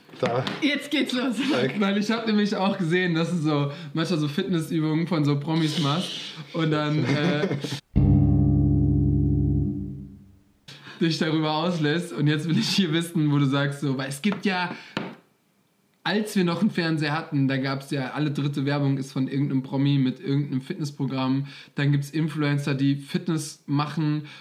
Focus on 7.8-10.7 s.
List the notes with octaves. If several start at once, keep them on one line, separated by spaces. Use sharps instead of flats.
C#2 G2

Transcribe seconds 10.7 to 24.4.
dich darüber auslässt. Und jetzt will ich hier wissen, wo du sagst so, weil es gibt ja, als wir noch einen Fernseher hatten, da gab es ja, alle dritte Werbung ist von irgendeinem Promi mit irgendeinem Fitnessprogramm. Dann gibt es Influencer, die Fitness machen